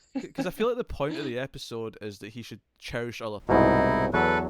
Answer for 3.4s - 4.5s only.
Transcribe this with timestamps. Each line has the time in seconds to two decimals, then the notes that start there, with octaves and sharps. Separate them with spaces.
3.49 C2 G#2 B2 D#4 E4
4.14 E2 F#3 A4 B4